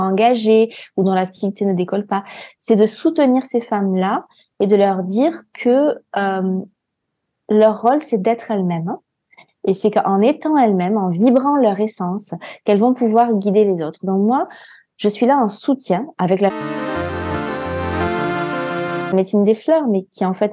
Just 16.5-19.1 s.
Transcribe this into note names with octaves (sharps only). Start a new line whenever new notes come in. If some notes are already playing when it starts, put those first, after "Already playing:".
Already playing: A3 D#4
D3
C4
G4
F2 F4
A3 G4
D#4
D3 F4
C4 G4
F2
A3
D#4
F3 F4
D3
D3
C4
F3
D3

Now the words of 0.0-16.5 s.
engagées ou dont l'activité ne décolle pas. C'est de soutenir ces femmes-là et de leur dire que euh, leur rôle, c'est d'être elles-mêmes. Et c'est qu'en étant elles-mêmes, en vibrant leur essence, qu'elles vont pouvoir guider les autres. Donc moi, je suis là en soutien avec la